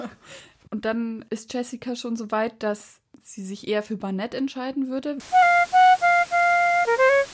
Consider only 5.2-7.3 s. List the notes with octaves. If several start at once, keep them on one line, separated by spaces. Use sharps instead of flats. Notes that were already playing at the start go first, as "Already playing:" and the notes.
F#5
F5
F#5
F5
F5
A#4
C5
C#5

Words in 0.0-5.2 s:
Und dann ist Jessica schon so weit, dass sie sich eher für Barnett entscheiden würde,